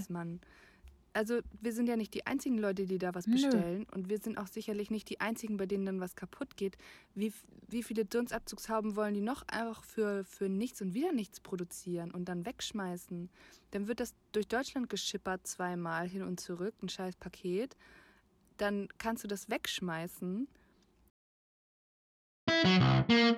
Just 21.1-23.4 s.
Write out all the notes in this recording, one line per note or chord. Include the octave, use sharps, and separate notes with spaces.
E4
F#3
C2
A#3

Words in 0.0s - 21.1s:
ist, Mann. Also wir sind ja nicht die einzigen Leute, die da was bestellen Nö. und wir sind auch sicherlich nicht die einzigen, bei denen dann was kaputt geht. Wie, wie viele Dunstabzugshauben wollen die noch einfach für, für nichts und wieder nichts produzieren und dann wegschmeißen? Dann wird das durch Deutschland geschippert zweimal hin und zurück, ein scheiß Paket. Dann kannst du das wegschmeißen